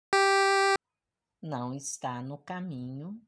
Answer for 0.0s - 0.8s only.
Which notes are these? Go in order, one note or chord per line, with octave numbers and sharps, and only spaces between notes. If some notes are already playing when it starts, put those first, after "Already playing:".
G4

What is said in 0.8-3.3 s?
não está no caminho